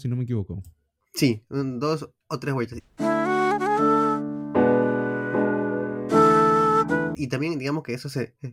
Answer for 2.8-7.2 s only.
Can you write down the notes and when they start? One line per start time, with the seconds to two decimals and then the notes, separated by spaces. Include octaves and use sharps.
2.99 D3 A3 D4 E4
3.26 F#4
3.51 G#4
3.59 F#4
3.66 G#4
3.78 D3 A3 D4 A4
4.55 B2 G#3 B3 D4 B4
5.33 B2 G#3 B3 D4
6.11 E2 D3 A3 E4 A4
6.89 E2 D3 A3 E4 B4